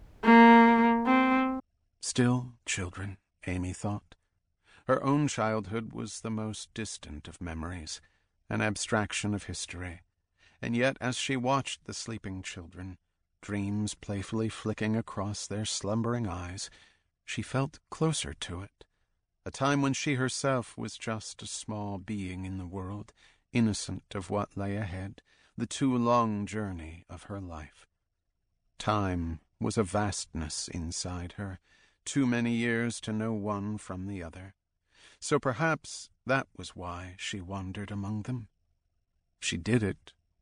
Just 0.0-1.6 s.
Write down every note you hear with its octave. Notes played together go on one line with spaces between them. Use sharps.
A#3
C4